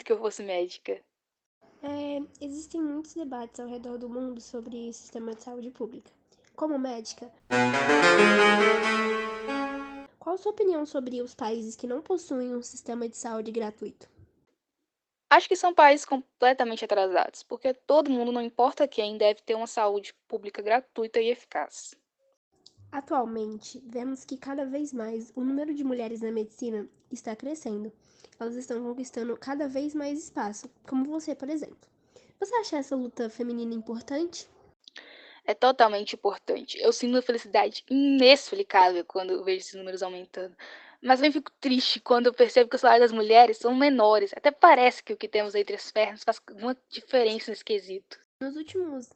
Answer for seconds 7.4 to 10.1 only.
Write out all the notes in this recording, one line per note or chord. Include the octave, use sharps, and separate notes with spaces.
B2
C#3
D3
F3
G#3
G#3
A3
A3
C#4